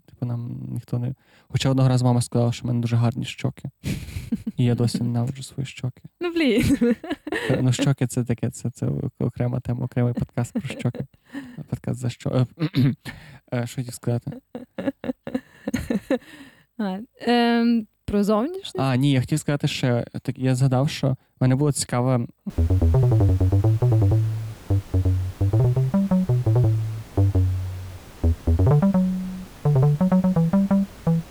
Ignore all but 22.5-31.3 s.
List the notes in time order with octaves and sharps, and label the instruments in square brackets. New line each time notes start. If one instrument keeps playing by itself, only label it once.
[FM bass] E2
F#2
E2
C3
B2
A2
G2
F#2
F#2
G2
A2
B2
A2
G2
A2
G2
F#2
F#2
G2
A2
C3
B2
C3
G3
F#3
B2
A2
B2
A2
G2
F#2
E2
E2
F#2
C3
D3
G3
F#3
D3
C3
D3
F#3
F#3
F#3
E3
G3
G3
E3